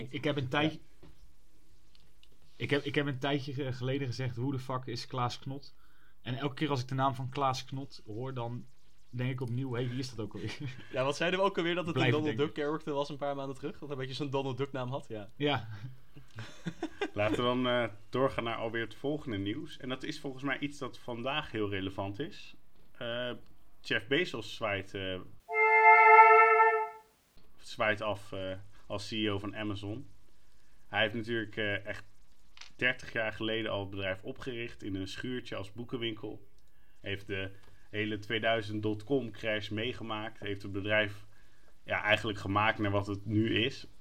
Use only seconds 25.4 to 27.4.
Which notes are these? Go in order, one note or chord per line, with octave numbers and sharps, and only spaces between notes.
A4 F5 A5